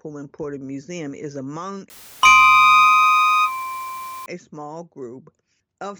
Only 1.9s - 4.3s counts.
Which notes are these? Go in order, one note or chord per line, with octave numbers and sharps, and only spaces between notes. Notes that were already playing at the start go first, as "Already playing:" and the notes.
C6 D#6 D7